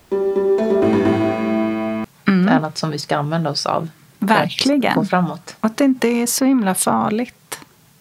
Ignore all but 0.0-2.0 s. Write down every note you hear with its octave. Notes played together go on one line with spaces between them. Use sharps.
G3
G3
A3
G3
A2
G2
A2